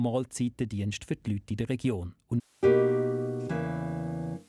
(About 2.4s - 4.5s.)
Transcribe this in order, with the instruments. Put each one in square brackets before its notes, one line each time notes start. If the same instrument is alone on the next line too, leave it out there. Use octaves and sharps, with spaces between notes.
[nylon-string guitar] B2 A#3 D#4 G4
E2 C#3 E3 A#3